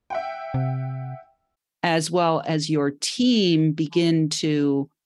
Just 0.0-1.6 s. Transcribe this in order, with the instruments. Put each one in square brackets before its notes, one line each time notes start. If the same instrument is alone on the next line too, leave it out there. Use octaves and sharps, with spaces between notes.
[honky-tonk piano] E5 F#5 G5
[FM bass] C3